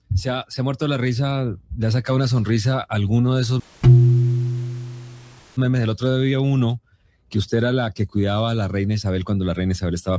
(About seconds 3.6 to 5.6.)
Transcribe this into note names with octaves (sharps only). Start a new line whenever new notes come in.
B2 F4